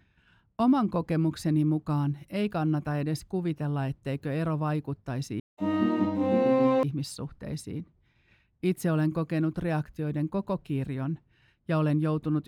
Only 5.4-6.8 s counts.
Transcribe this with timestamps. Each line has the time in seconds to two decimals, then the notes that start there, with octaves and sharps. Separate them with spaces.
5.61 G2 D#4
5.81 A#2
5.99 G2
6.17 G2 C4
6.31 A#2
6.45 C3
6.60 C3